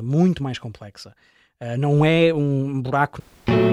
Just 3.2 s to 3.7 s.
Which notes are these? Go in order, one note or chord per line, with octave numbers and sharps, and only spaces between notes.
A#2 F#3 A3